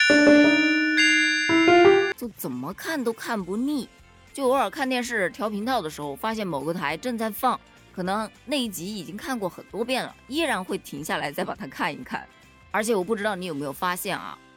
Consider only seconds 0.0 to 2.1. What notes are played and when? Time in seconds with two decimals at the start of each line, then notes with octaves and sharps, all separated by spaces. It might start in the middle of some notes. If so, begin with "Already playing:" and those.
Already playing: F#6 A6 D7 F7
0.10 D4
0.27 D4
0.44 D#4
0.97 G#6 C7 F7
1.49 E4
1.68 F4
1.85 G4